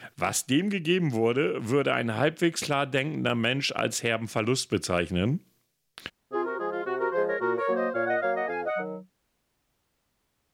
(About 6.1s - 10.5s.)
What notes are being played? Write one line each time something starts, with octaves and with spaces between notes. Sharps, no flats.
C3 F4 G#4
F#4 A#4
F3 G#3 F4 G#4
F4
C3 F#4
F#4 A#4
F3 G#3 G#4 C5
A#4 C#5
A#2 F#4 A#4
A#4 C#5
F#3 A#3
C5 D#5
A#2 C#5 F5
D#5 F#5
F#3 A#3 C#5 F5
D#5 F#5
F2 F5 G#5
D#5 F#5
D#3 F#3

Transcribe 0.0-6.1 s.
was dem gegeben wurde, würde ein halbwegs klar denkender Mensch als herben Verlust bezeichnen.